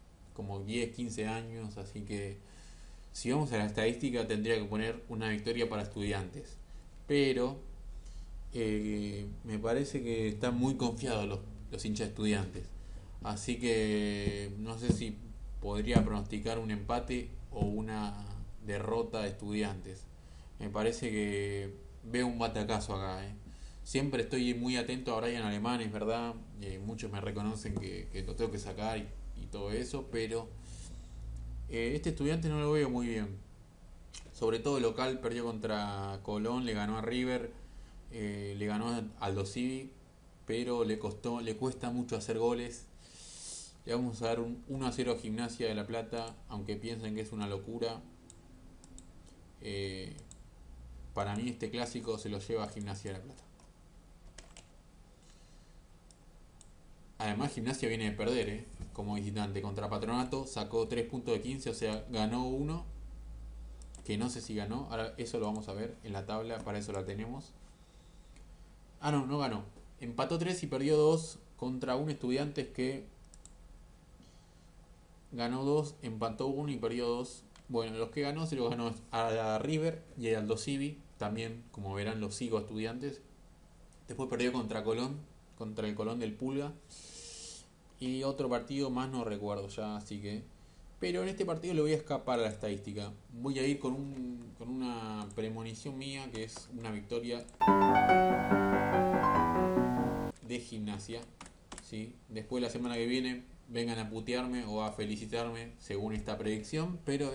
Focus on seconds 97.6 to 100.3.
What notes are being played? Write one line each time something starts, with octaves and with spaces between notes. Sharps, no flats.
A5
G2 B5
A5
G1
F#5
F#3 F#5
G1
G2
G1
F#3 G5
G1
C6
E2 B5
F#3
B2
F#1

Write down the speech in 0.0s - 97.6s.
como 10, 15 años, así que si vamos a la estadística, tendría que poner una victoria para estudiantes. Pero eh, me parece que están muy confiados los, los hinchas estudiantes. Así que no sé si podría pronosticar un empate o una derrota de estudiantes. Me parece que veo un batacazo acá. Eh. Siempre estoy muy atento a Brian Alemán, es verdad. Eh, muchos me reconocen que, lo tengo que sacar y todo eso, pero eh, este estudiante no lo veo muy bien. Sobre todo local, perdió contra Colón, le ganó a River, eh, le ganó a Aldo Civi, pero le costó, le cuesta mucho hacer goles. Le vamos a dar un 1 a 0 a Gimnasia de La Plata, aunque piensen que es una locura. Eh, para mí este clásico se lo lleva a Gimnasia de La Plata. Además, Gimnasia viene de perder, ¿eh? como visitante contra Patronato, sacó 3 puntos de 15, o sea, ganó uno, que no sé si ganó, ahora eso lo vamos a ver en la tabla, para eso la tenemos. Ah, no, no ganó. Empató 3 y perdió 2 contra un estudiante que ganó 2, empató 1 y perdió 2. Bueno, los que ganó se los ganó a River y a Aldo Civi, también como verán los sigo estudiantes. Después perdió contra Colón, contra el Colón del Pulga. Y otro partido más no recuerdo ya, así que... Pero en este partido le voy a escapar a la estadística. Voy a ir con, un, con una premonición mía que es una victoria